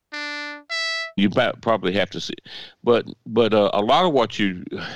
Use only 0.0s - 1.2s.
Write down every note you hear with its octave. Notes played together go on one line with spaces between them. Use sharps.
D4
E5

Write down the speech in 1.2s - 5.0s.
You probably have to see, but but uh, a lot of what you